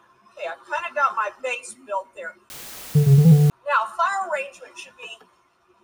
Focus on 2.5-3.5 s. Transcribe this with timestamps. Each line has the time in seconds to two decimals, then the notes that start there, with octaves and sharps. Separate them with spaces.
2.95 D3
3.06 C#3
3.18 D3
3.25 E3
3.31 D3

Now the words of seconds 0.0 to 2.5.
Okay, I've kind of got my base built there.